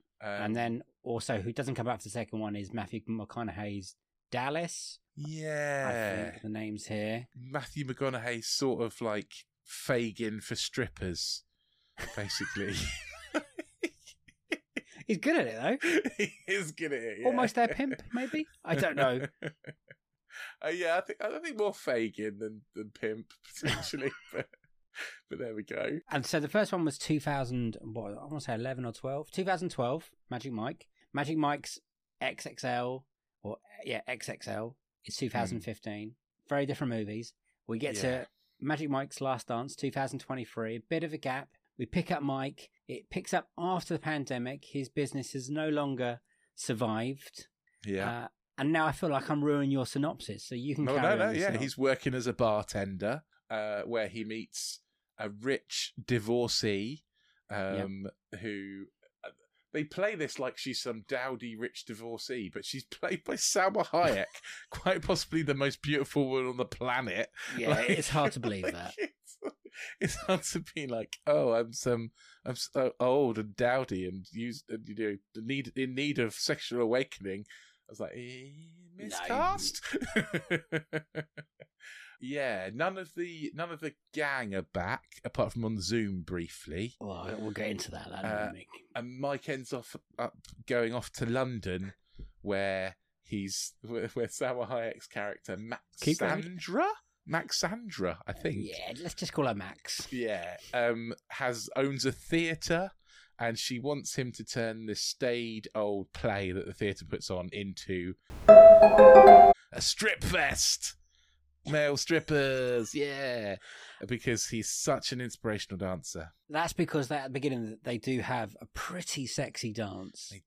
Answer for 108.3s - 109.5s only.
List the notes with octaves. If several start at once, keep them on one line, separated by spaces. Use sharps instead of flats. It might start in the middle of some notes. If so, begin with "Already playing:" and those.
E5
G#5
C5
G4
F5